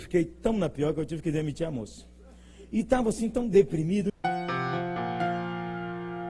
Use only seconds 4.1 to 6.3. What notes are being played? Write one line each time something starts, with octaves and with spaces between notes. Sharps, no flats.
F3 F#5
C3
F3
A#2
F3 F5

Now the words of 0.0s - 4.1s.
fiquei tão na pior que eu tive que demitir a moça. E estava assim tão deprimido.